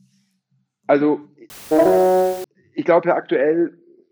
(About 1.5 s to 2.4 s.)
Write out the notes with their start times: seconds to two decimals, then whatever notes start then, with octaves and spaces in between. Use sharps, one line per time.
1.71 D#3
1.78 E4
1.85 F#3